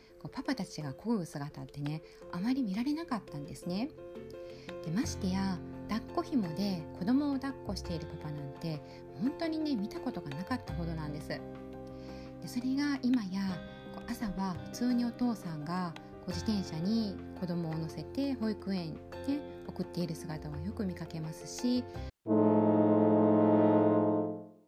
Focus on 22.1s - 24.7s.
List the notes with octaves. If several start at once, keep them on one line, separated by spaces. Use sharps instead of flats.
A2 F3 G#3 A3 D#4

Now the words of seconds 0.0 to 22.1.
こうパパたちが漕ぐ姿ってねあまり見られなかったんですね。でましてや抱っこ紐で子供を抱っこしているパパなんて本当にね見たことがなかったほどなんです。でそれが今や朝は普通にお父さんが自転車に子供を乗せて保育園で送っている姿はよく見かけますし、